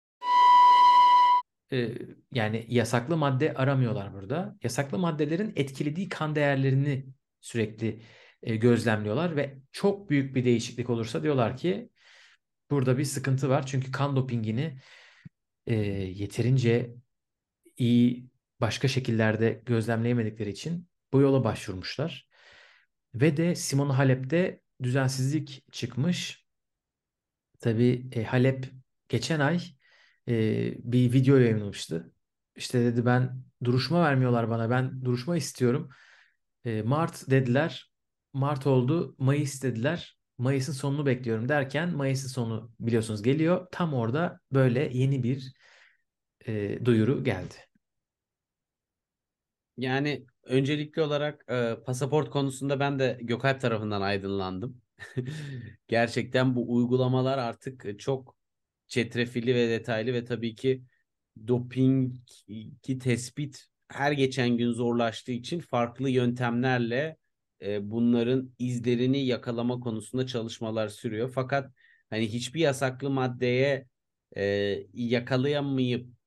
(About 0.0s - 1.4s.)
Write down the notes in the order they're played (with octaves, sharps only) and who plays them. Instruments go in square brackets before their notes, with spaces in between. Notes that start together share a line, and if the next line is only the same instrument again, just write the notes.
[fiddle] B5 C6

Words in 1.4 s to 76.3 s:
E, yani yasaklı madde aramıyorlar burada. Yasaklı maddelerin etkilediği kan değerlerini sürekli e, gözlemliyorlar ve çok büyük bir değişiklik olursa diyorlar ki burada bir sıkıntı var. Çünkü kan dopingini e, yeterince iyi başka şekillerde gözlemleyemedikleri için bu yola başvurmuşlar. Ve de Simona Halep'te düzensizlik çıkmış. Tabii e, Halep geçen ay e, bir video yayınlamıştı. İşte dedi ben duruşma vermiyorlar bana. Ben duruşma istiyorum. E, Mart dediler. Mart oldu. Mayıs dediler. Mayıs'ın sonunu bekliyorum derken Mayıs'ın sonu biliyorsunuz geliyor. Tam orada böyle yeni bir e, duyuru geldi. Yani öncelikli olarak e, pasaport konusunda ben de Gökalp tarafından aydınlandım. Gerçekten bu uygulamalar artık çok çetrefilli ve detaylı ve tabii ki dopingi tespit her geçen gün zorlaştığı için farklı yöntemlerle e, bunların izlerini yakalama konusunda çalışmalar sürüyor. Fakat hani hiçbir yasaklı maddeye e, yakalayamayıp